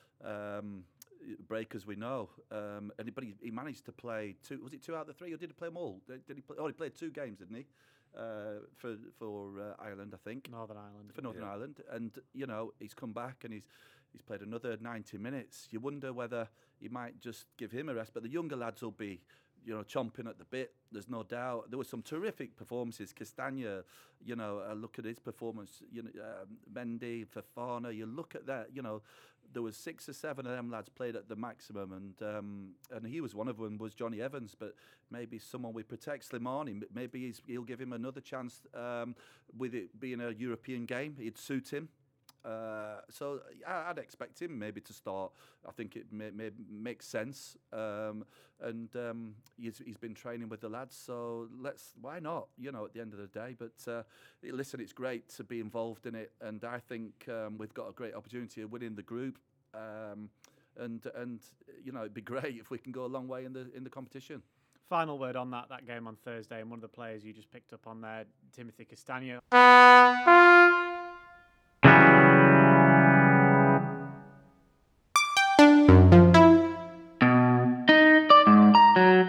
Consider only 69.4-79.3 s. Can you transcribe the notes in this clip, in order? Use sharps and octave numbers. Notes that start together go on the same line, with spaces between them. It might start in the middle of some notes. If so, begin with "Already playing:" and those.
B3
F4
C#3 E3 F#3 G3 B3
D6
G5
D4
F#2
F3
E4
B2
D#4
D5
G#2
A#5
F#3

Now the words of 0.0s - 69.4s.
Um, break as we know. Um, and but he, he, managed to play two. Was it two out of the three, or did he play them all? Did, did he play? Oh, he played two games, didn't he? Uh, for for uh, Ireland, I think. Northern Ireland. For Northern yeah. Ireland, and you know he's come back and he's he's played another 90 minutes. You wonder whether he might just give him a rest, but the younger lads will be you know, chomping at the bit. There's no doubt. There were some terrific performances. Castagne, you know, uh, look at his performance. You know, um, Mendy, Fofana. You look at that. You know, there was six or seven of them lads played at the maximum, and um, and he was one of them. Was Jonny Evans, but maybe someone we protect Slimani. Maybe he'll give him another chance um, with it being a European game. It'd suit him. Uh, so I'd expect him maybe to start. I think it may, may makes sense, um, and um, he's, he's been training with the lads. So let's why not? You know, at the end of the day. But uh, listen, it's great to be involved in it, and I think um, we've got a great opportunity of winning the group. Um, and and you know, it'd be great if we can go a long way in the in the competition. Final word on that that game on Thursday, and one of the players you just picked up on there, Timothy Castagne.